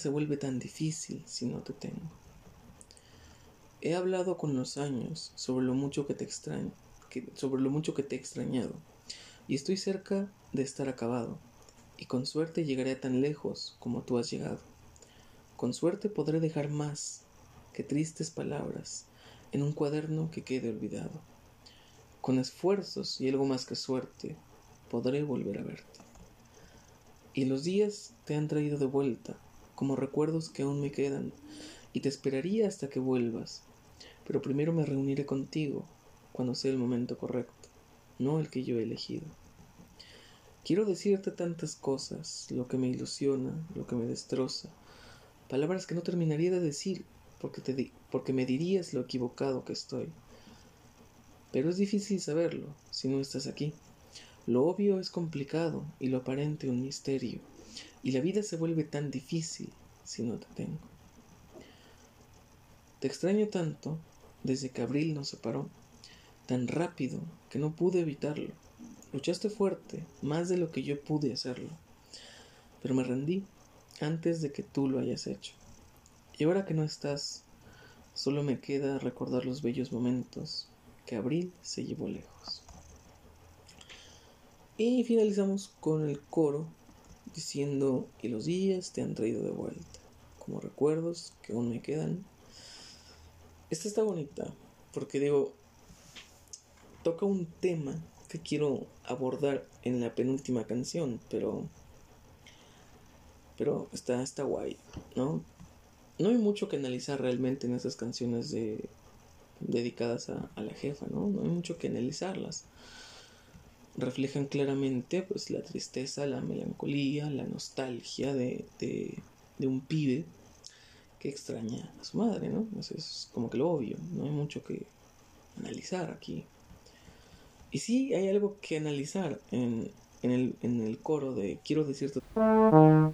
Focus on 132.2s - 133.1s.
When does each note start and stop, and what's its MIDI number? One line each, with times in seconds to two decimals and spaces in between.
132.37 132.69 57
132.72 133.04 51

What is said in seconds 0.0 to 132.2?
se vuelve tan difícil si no te tengo. He hablado con los años sobre lo mucho que te extraño, sobre lo mucho que te he extrañado, y estoy cerca de estar acabado, y con suerte llegaré tan lejos como tú has llegado. Con suerte podré dejar más que tristes palabras en un cuaderno que quede olvidado. Con esfuerzos y algo más que suerte podré volver a verte. Y los días te han traído de vuelta, como recuerdos que aún me quedan, y te esperaría hasta que vuelvas, pero primero me reuniré contigo cuando sea el momento correcto, no el que yo he elegido. Quiero decirte tantas cosas, lo que me ilusiona, lo que me destroza, palabras que no terminaría de decir porque, te porque me dirías lo equivocado que estoy. Pero es difícil saberlo si no estás aquí. Lo obvio es complicado y lo aparente un misterio, y la vida se vuelve tan difícil si no te tengo. Te extraño tanto desde que abril nos separó, tan rápido que no pude evitarlo. Luchaste fuerte, más de lo que yo pude hacerlo, pero me rendí antes de que tú lo hayas hecho. Y ahora que no estás, solo me queda recordar los bellos momentos que Abril se llevó lejos. Y finalizamos con el coro diciendo, y los días te han traído de vuelta, como recuerdos que aún me quedan. Esta está bonita, porque digo, toca un tema que quiero abordar en la penúltima canción, pero pero está, está guay, ¿no? No hay mucho que analizar realmente en esas canciones de, dedicadas a, la jefa, ¿no? No hay mucho que analizarlas. Reflejan claramente pues la tristeza, la melancolía, la nostalgia de, de, de un pibe que extraña a su madre, ¿no? Eso es como que lo obvio, no hay mucho que analizar aquí. Y sí hay algo que analizar en, en el, en el coro de quiero decirte